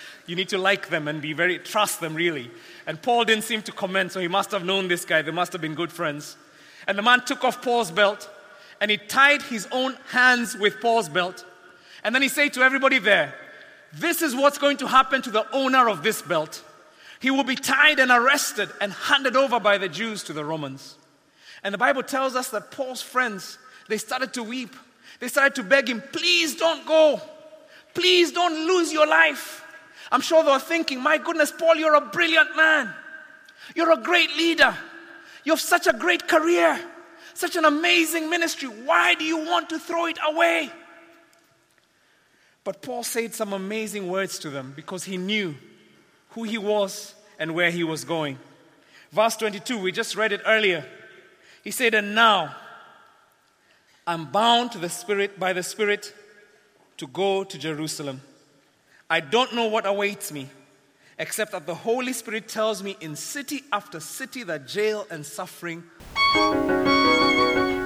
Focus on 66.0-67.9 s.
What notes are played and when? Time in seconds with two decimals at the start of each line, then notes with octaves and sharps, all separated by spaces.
66.17 C#6
66.35 D#4 G#4
66.51 C#4 F#4
66.69 C#4 F#4
66.86 C#4 C#6
67.04 B3 D#4
67.21 C#4 F#4
67.38 F#4 B4
67.56 C#4 F#4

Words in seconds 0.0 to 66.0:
You need to like them and be very, trust them really. And Paul didn't seem to comment, so he must have known this guy. They must have been good friends. And the man took off Paul's belt and he tied his own hands with Paul's belt and then he said to everybody there, This is what's going to happen to the owner of this belt. He will be tied and arrested and handed over by the Jews to the Romans. And the Bible tells us that Paul's friends, they started to weep. They started to beg him, Please don't go. Please don't lose your life. I'm sure they were thinking, My goodness, Paul, you're a brilliant man. You're a great leader. You have such a great career, such an amazing ministry. Why do you want to throw it away? But Paul said some amazing words to them because he knew who he was and where he was going. Verse 22, we just read it earlier. He said, And now I'm bound to the Spirit by the Spirit to go to Jerusalem. I don't know what awaits me, except that the Holy Spirit tells me in city after city that jail and suffering